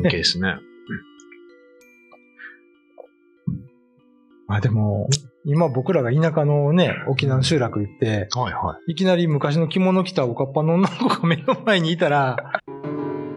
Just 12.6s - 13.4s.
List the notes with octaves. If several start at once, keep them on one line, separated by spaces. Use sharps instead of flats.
C#3
B2 D3
C#3
B2